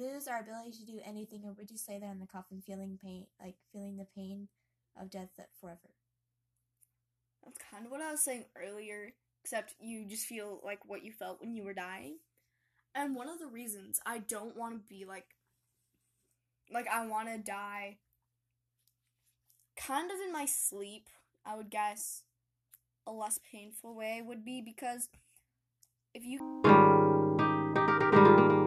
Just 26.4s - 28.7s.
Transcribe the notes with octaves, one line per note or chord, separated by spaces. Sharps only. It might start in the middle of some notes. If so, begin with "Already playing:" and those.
Already playing: C4 D#4
G#2 D#3 G3 C#4 F4
D#4 G4
D#4 G4
G4 A#4
G4 A#4
G#2 D#3 G3 G4 A#4
F4 G#4
A#3
A#3